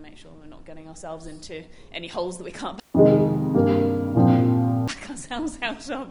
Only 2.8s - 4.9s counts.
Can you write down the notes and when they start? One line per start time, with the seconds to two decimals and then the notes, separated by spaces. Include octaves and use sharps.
2.94 F2 C3 D#3 G#3
3.54 G2 G3 A#3
4.15 A#2 F3 C4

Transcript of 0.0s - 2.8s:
make sure we're not getting ourselves into any holes that we can't